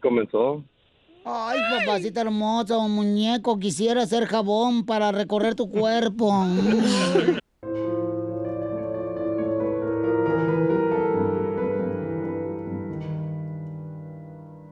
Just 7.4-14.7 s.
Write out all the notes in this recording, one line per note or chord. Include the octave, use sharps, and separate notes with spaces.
A2 C5
F3
A2
F3 C#5
D5
F3
D5
A3
C#5
F3 D5
A2 D5
A3 C#5
A3 B4
A2 A#4
F3 A#4
E3 A#4
E3 B4
G3 A#4
G3 A4
G2
G3
G2 B4
G2
E3
G2 B4
G3
G2
D#3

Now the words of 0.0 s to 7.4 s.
comenzó. Ay, papacito hermoso, muñeco, quisiera ser jabón para recorrer tu cuerpo.